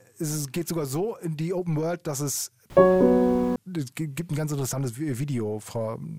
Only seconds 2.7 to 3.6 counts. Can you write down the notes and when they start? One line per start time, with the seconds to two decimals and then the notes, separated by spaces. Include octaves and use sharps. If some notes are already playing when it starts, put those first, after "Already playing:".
2.77 F#3 C#5
3.00 B3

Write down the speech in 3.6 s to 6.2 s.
es gi- gibt ein ganz interessantes Vi- Video vor